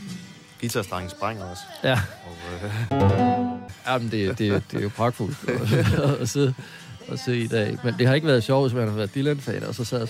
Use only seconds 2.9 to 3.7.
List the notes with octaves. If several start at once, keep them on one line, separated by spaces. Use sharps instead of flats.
C#3
G2
A#2
B3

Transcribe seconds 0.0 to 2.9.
Guitarstrengen sprænger også. ja Og, uh,